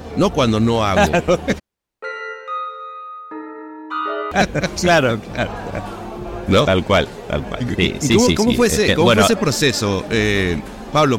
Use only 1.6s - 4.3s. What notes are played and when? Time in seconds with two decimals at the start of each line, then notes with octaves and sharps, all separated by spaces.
2.02 A4 C5 F6 B6
2.48 D#6
3.31 D#4 A4
3.90 B5 D6 D#6 F6 F#6
4.06 G#4 D5 E5